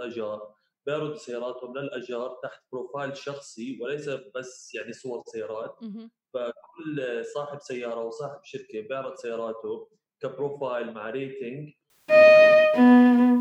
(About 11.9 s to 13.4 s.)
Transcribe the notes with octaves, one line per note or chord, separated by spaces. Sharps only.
D#5
B3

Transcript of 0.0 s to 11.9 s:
اجار بيعرضوا سياراتهم للاجار تحت profile شخصي وليس بس يعني صور سيارات. فكل صاحب سيارة أو صاحب شركة بيعرض سياراته ك profile مع rating